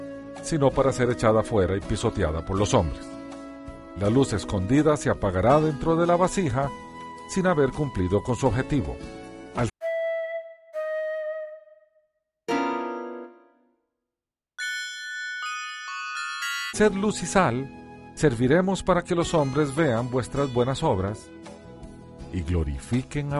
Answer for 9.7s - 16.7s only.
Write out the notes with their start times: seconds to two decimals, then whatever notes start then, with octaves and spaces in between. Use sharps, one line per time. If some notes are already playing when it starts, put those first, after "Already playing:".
9.82 E5
10.74 D#5
12.48 B3 C#4 D4 E4 F4 A#4
14.59 F#6 A6 C#7 G7
15.42 D#6 D#7
15.88 C#6
16.15 F6 A6
16.42 F6 G#6 A#6 B6 F7 F#7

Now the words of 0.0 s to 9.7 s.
sino para ser echada fuera y pisoteada por los hombres. La luz escondida se apagará dentro de la vasija sin haber cumplido con su objetivo. Al